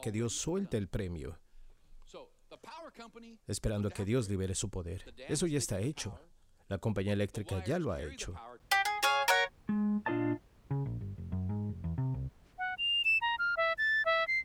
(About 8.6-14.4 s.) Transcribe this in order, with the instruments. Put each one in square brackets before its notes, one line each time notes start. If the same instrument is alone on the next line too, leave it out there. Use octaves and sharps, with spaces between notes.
[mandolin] G4
G#4
G#4 C#5 F5
A#4 C#5 F#5
[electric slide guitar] G#3
A#2 D4 F4 C5 D#5 A5
[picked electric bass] C#3
A#1
G1
F1
F#2
G#2
F1
E2
C3
C2
[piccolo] F#5
F7
E7
A#5
F6
E5
A6
E5
C7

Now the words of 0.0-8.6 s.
a que Dios suelte el premio, esperando a que Dios libere su poder. Eso ya está hecho. La compañía eléctrica ya lo ha hecho.